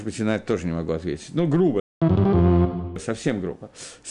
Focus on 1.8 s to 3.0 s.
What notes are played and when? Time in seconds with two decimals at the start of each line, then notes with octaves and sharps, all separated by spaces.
2.02 E3
2.09 F#2
2.17 G2
2.25 G3
2.33 F2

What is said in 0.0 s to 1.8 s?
быть, и на это тоже не могу ответить, ну, грубо,